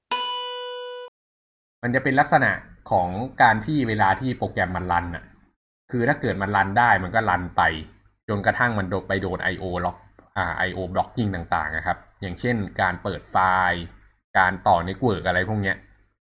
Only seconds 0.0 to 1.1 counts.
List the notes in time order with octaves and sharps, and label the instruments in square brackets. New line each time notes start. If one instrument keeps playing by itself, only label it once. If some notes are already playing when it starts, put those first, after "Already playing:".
[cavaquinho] B4